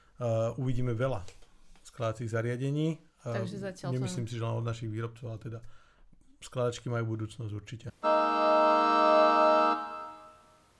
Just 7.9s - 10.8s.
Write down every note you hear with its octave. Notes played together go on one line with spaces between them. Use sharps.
G#3 A#3 D#4 E6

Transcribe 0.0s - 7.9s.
uh, uvidíme veľa skladacích zariadení. Takže zatiaľ to- Nemyslím si, že len od našich výrobcov, ale teda skladačky majú budúcnosť určite.